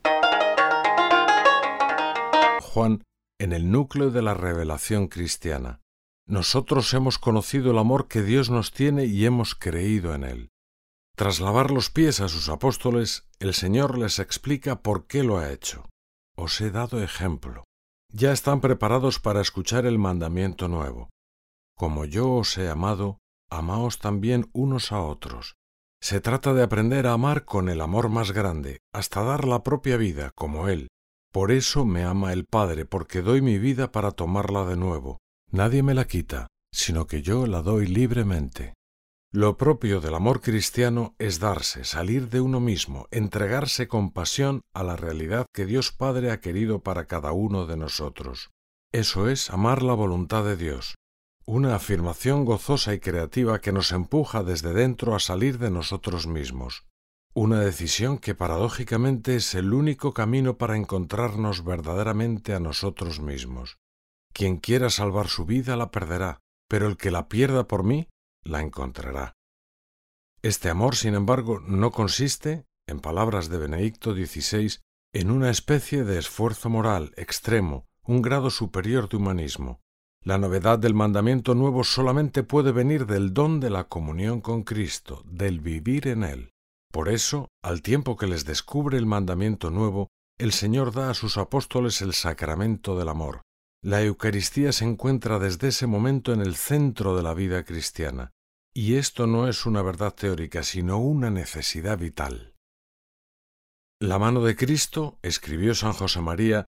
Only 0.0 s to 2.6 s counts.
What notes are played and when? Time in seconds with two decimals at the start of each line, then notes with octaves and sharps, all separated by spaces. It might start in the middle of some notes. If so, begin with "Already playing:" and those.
0.05 D#3 D#5
0.23 F5
0.32 G#3
0.40 D#5
0.57 D#3 C#5
0.71 A#4
0.84 G#3
0.98 F4
1.11 D#3 F4
1.28 G#4
1.37 G#3
1.45 C#5
1.63 G#3 C#4
1.80 C#4
1.89 D#3
1.98 D#4
2.15 A#3
2.33 D#4
2.42 A#3